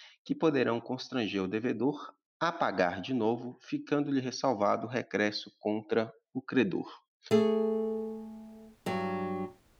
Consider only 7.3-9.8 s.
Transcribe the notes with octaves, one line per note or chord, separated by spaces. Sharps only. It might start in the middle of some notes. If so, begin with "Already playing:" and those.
A3 G#4
G2 F#3